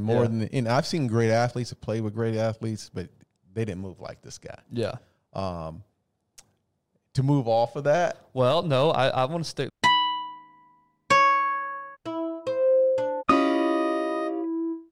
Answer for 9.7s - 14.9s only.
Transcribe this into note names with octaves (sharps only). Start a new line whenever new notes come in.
B5
C#5
E4
C5
D4
C#4 E4 F4 G4 D#5 B5 D#6